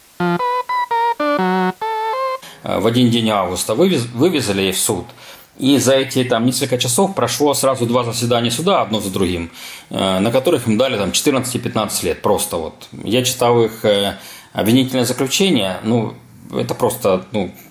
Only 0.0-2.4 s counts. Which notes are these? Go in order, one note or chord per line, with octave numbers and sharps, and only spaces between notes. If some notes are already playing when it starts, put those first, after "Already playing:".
F3
B4
B5
A#4
D4
F#3
A4
C5